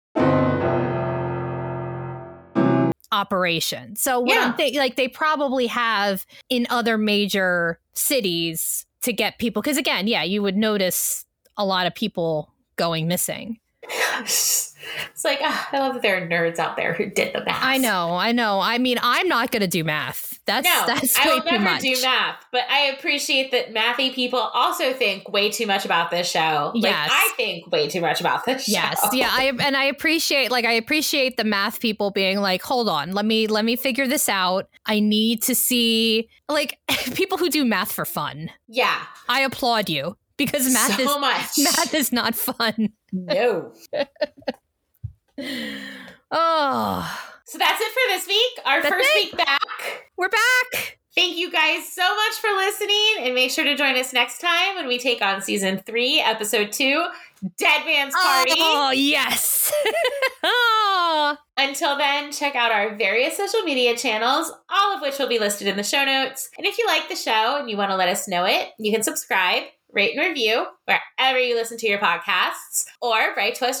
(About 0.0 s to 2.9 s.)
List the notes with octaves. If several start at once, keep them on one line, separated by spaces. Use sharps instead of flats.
G1 B2 B3 C4 D#4 A4
F1 C2
C3 E3 F#3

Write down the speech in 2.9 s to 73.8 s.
operation so what Yeah. i'm thinking like they probably have in other major cities to get people because again yeah you would notice a lot of people going missing it's like, ah, I love that there are nerds out there who did the math. I know, I know. I mean, I'm not going to do math. That's no, that's I will never much. do math, but I appreciate that mathy people also think way too much about this show. Like Yes. I think way too much about this show. Yes, yeah, I and I appreciate like I appreciate the math people being like, hold on, let me let me figure this out. I need to see like people who do math for fun. Yeah. I applaud you because math so is much. math is not fun. No. Oh, So that's it for this week. Our That's first it. week back. we're back. Thank you guys so much for listening, and make sure to join us next time when we take on season three, episode two, Dead Man's Party. Oh yes. oh. Until then, check out our various social media channels, all of which will be listed in the show notes. And if you like the show and you want to let us know it, you can subscribe, rate, and review wherever you listen to your podcasts, or write to us